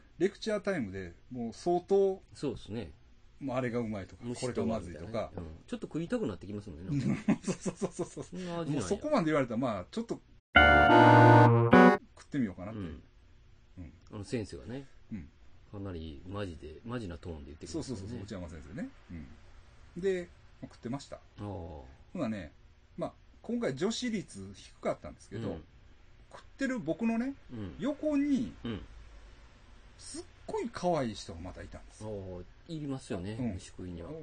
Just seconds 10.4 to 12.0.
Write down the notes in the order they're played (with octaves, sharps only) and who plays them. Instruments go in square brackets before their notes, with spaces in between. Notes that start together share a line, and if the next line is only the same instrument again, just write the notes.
[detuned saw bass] D2 [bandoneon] G#2 A#3 D5 [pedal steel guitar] F5 F#5
[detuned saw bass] A#2 [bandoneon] B3 D4 D#4
[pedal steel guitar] F#3 B3 [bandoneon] G3 F#4 G#4